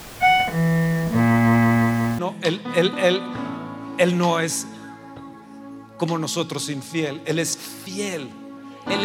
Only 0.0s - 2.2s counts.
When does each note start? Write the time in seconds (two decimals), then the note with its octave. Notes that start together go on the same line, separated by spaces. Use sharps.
0.21 F#5
0.51 E3
1.11 A#2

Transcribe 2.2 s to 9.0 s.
no, él, él, él, él no es como nosotros infiel. Él es fiel. Él